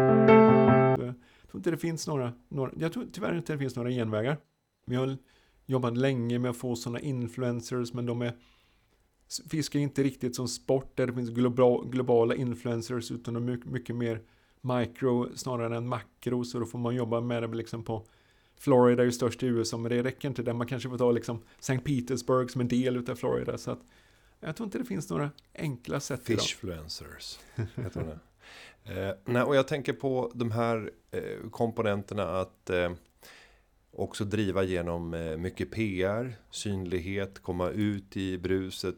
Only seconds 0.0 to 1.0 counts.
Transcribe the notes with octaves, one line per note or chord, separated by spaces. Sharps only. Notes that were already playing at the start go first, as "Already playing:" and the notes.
Already playing: C3
A3
A3 A4
C3
C3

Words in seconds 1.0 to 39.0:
Jag tror inte det finns några, några jag tror tyvärr inte det finns några genvägar. Vi har jobbat länge med att få sådana influencers men de är fiskar inte riktigt som sport där det finns globala influencers utan de är mycket mer micro snarare än makro så då får man jobba med det liksom på Florida är ju störst i USA men det räcker inte där. Man kanske får ta liksom St. Petersburg som en del utav Florida. Så att jag tror inte det finns några enkla sätt Fishfluencers heter det. eh, nej, och jag tänker på de här eh, komponenterna att eh, också driva genom eh, mycket PR, synlighet, komma ut i bruset.